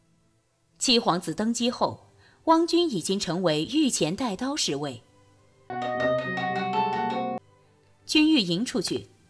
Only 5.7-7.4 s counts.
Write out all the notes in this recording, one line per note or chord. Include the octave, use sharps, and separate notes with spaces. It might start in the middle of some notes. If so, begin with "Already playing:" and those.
Already playing: B2 F#4
D#5
B2
C3 D#5
D#5
F#3
F#4
G3
F#4
G#3 A4
A#3 F#4
C4 F#4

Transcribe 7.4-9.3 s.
君玉迎出去，